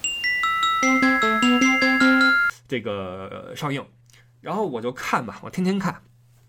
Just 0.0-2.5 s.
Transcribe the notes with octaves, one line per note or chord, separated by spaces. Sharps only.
F7
B6
E6
E6
C4 C7
C4 G#6
A3 E6
B3 F7
C4 C7
C4 G#6
C4 F6
F6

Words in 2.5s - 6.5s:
这个上映，然后我就看吧，我天天看。